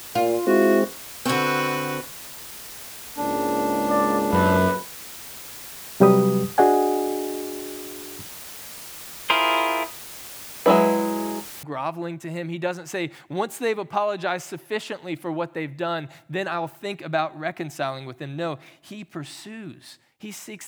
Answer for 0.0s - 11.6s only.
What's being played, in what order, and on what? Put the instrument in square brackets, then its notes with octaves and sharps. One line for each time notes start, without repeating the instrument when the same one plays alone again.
[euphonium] A#2 [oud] F4
[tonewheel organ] G#3 C4 [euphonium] E4 [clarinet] F#4
[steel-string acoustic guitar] D3 C4 [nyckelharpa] F#4 B4
[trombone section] C#2 G#2 A#3 [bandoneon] D4
[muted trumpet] D5
[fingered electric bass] F#2 [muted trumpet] B4
[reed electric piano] C3 F#3 G3 G4 B4 D#6
D4 F#4 G#4 D#5 F#5 G#5
[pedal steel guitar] E4 F4 G#4 A#4 C5
[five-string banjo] F#3 G#3 A3 E4 B4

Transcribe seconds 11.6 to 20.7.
groveling to him. He doesn't say, once they've apologized sufficiently for what they've done, then I'll think about reconciling with them. No, he pursues. He seeks